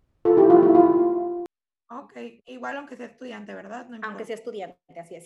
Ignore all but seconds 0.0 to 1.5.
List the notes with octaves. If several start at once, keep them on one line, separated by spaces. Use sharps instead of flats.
F4 A4
E4 G4
F4
E4
F4